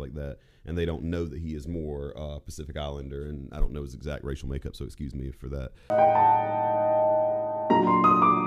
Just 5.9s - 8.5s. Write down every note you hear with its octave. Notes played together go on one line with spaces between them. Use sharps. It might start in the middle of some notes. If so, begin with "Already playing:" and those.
Already playing: A2 D#4 D#5 F#5
G5
A5
A#2 F#3 A#3 D4 A#5
C6
D#6
D6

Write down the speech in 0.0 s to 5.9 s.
like that, and they don't know that he is more uh, Pacific Islander. And I don't know his exact racial makeup, so excuse me for that.